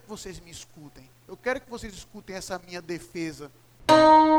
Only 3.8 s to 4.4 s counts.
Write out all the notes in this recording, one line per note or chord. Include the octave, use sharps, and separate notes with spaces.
D#4